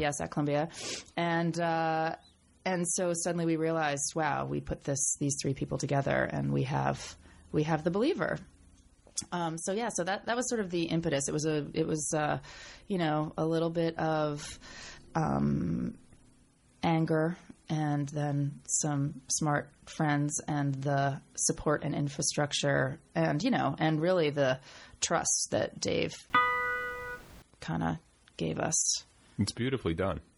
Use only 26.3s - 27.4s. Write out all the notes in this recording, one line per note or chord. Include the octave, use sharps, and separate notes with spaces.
B4 D#6